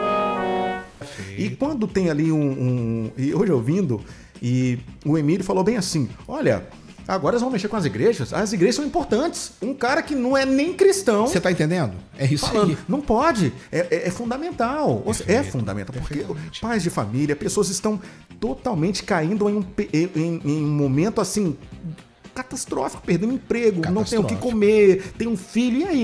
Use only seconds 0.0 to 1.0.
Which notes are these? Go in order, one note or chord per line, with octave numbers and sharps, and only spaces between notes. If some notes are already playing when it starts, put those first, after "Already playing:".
Already playing: B2 G3 G#3 A#3 G#4
F#3 F#4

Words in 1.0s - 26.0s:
perfeito. E quando tem ali um, um- E hoje ouvindo, e o Emílio falou bem assim: olha. Agora eles vão mexer com as igrejas. As igrejas são importantes. Um cara que não é nem cristão. Você tá entendendo? É isso Falando, aí. não pode, é, é- é fundamental. É fundamental, porque pais de família, pessoas estão totalmente caindo em um, em- em um momento assim catastrófico, perdendo emprego, não tem o que comer, tem um filho, e aí?